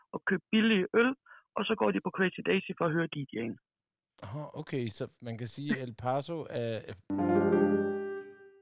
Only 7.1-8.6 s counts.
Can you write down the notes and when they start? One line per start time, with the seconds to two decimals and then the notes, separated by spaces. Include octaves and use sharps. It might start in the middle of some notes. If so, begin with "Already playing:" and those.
Already playing: G2
7.18 F3 F4
7.29 F4
7.35 G#3 G4
7.52 G2 G4